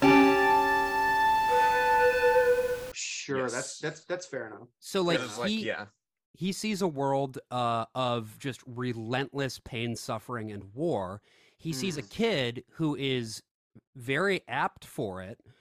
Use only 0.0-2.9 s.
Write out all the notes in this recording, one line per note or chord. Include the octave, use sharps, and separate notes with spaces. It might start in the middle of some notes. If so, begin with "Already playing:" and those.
C#4 G4 A5
B4